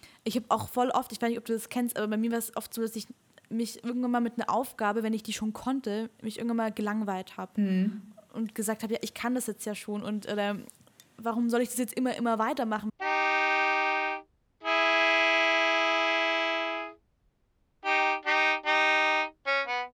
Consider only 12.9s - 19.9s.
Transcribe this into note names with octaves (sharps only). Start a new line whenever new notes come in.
D#4 G4
E4 G#4
D#4 G4
D#4 G4
D#4 G4
C#4
B3